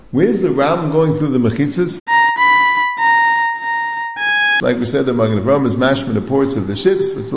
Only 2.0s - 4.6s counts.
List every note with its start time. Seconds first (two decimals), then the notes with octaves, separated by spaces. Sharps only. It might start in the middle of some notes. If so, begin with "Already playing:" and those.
2.09 A#5
2.38 B5
2.99 A#5
3.58 A#5
4.19 G#5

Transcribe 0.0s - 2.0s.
Where's the Ram going through the Mechitzas?